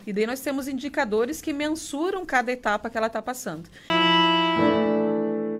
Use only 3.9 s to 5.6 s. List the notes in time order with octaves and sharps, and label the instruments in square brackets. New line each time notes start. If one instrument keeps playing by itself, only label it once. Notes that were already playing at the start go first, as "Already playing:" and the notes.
Already playing: [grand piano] F3 [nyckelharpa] E4
[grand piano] E3 A3 D4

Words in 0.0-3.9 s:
E daí nós temos indicadores que mensuram cada etapa que ela está passando.